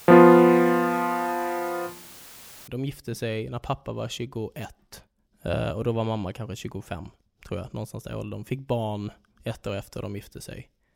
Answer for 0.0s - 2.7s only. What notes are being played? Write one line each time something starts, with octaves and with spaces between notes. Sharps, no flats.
F3 B3 F4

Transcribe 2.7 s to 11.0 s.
De gifte sig när pappa var 21. Eh, och då var mamma kanske 25, tror jag. Någonstans där i åldern. Fick barn ett år efter de gifte sig.